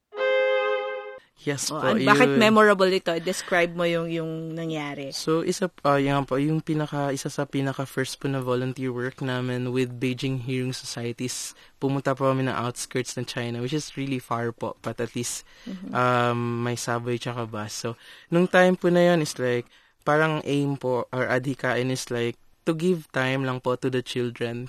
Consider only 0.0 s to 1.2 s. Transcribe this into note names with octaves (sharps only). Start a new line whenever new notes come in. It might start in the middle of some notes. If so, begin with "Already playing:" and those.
G#4 C5